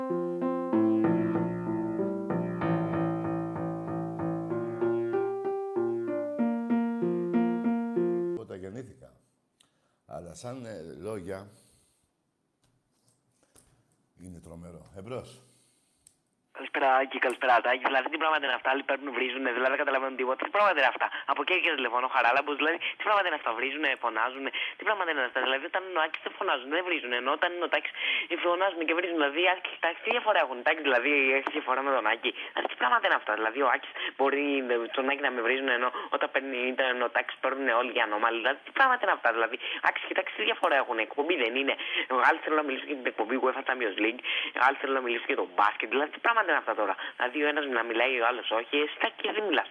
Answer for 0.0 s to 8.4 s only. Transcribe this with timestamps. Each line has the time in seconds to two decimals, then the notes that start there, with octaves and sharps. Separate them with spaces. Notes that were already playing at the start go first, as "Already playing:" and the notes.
Already playing: C4
0.10 F3
0.42 C4
0.73 A2
1.04 A#1
1.35 A#1
1.67 A2
1.99 G3
2.30 A#1
2.61 A1
2.93 A1
3.24 A1
3.56 A1
3.88 A1
4.19 A1
4.50 A#2
4.81 A#2
5.13 G4
5.45 G4
5.76 A#2
6.08 D4
6.39 A#3
6.70 A#3
7.02 F3
7.34 A#3
7.64 A#3
7.96 F3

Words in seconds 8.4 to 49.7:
όταν γεννήθηκα. Αλλά σαν ε, λόγια, είναι τρομερό. Εμπρός. Καλησπέρα, Άκη, καλησπέρα, Τάκη. Δηλαδή, τι πράγματα είναι αυτά, άλλοι παίρνουν, βρίζουν, δηλαδή δεν καταλαβαίνουν τίποτα. Τι πράγματα είναι αυτά. Από εκεί και τηλεφωνώ, χαράλαμπος, δηλαδή, τι πράγματα είναι αυτά, βρίζουν, φωνάζουν. Τι πράγματα είναι αυτά. Δηλαδή, όταν είναι ο Άκης δεν φωνάζουν, δεν βρίζουν. Ενώ όταν είναι ο Τάκης φωνάζουν και βρίζουν. Δηλαδή, Άκη, Τάκης, τι διαφορά έχουν; Τάκης, δηλαδή, έχει διαφορά με τον Άκη. Δηλαδή, τι πράγματα είναι αυτά; Δηλαδή, ο Άκης μπορεί ε, τον Άκη να με βρίζουν, ενώ όταν παίρνει ήταν ο Τάκης παίρνουν όλοι για ανώμαλοι. Δηλαδή, τι πράγματα είναι αυτά; Δηλαδή, Άκη και Τάκης, τι διαφορά έχουν; Εκπομπή δεν είναι. Εγώ άλλοι θέλω να μιλήσω για την εκπομπή UEFA Champions League, άλλοι θέλω να μιλήσω για το μπάσκετ. Δηλαδή, τι πράγματα είναι αυτά τώρα. Δηλαδή, ο ένας να μιλάει, ο άλλος όχι. Εσύ Τάκη δεν μιλάς